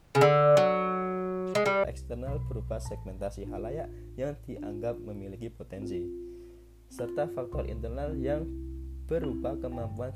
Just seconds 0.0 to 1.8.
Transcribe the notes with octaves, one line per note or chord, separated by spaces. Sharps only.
C#3
D3
F#3
G#3
G3